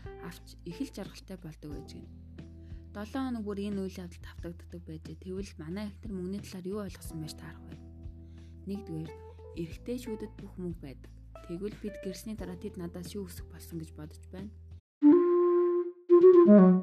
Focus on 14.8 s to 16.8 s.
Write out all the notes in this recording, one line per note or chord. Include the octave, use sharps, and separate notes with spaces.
D4
F4
F4
F#4
F4
G#3
F#3